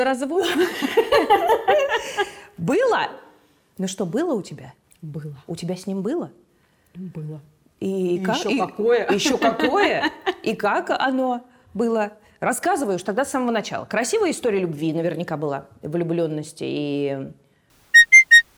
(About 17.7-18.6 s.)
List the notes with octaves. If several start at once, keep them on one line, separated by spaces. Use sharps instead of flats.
A#6
C7
A#6